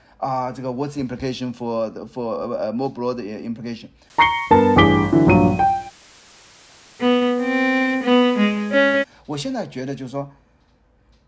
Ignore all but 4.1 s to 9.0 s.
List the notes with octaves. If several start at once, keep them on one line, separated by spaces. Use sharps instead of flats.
A#5 C#6 A#6 C7 C#7 G7
G2 B3 A#4 A5
A1 G2 G#4 D6 B6 G7
D3 E3 F#3
A#1 G2 F#3 F4 D#7
G5
B3
C4
B3
G#3
C#4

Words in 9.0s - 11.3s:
我现在觉得就是说，